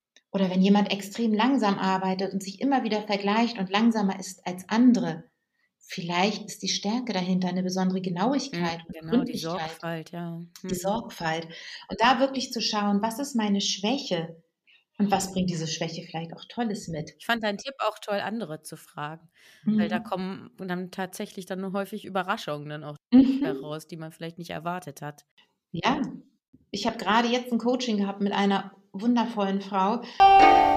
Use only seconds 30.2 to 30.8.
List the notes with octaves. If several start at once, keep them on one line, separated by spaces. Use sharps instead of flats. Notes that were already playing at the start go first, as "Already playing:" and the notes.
Already playing: G4
D3 F3 A3